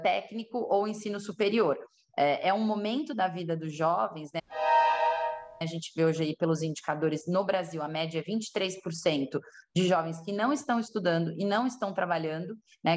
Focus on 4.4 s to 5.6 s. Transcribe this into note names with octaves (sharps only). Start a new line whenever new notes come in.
B4 D#5 E5 G5 G#5 A#5